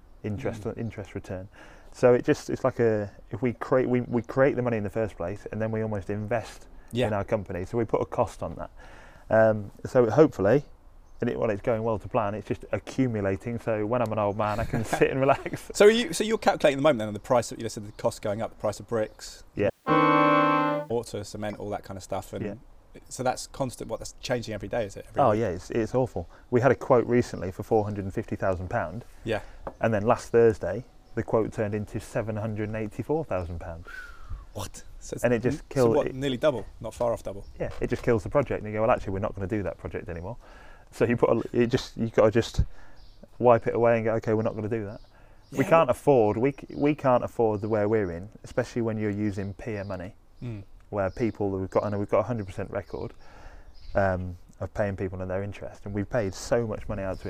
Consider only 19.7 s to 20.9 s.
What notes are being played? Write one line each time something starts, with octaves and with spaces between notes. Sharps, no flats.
D#3 C4 D4 B4 C#6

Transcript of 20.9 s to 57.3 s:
mortar, cement, all that kind of stuff, and Yeah. so that's constant. What that's changing every day, is it? Every Oh week? yeah, it's, it's awful. We had a quote recently for four hundred and fifty thousand pound, Yeah. and then last Thursday the quote turned into seven hundred and eighty-four thousand pound. What? So it's And it just so killed- what, it- nearly double, not far off double. Yeah, it just kills the project. And you go, well, actually, we're not going to do that project anymore. So you put a, it just you got to just wipe it away and go, okay, we're not going to do that. we can't afford we we can't afford the where we're in, especially when you're using peer money, Mm. where people we've got and we've got a hundred percent record um, of paying people in their interest, and we've paid so much money out to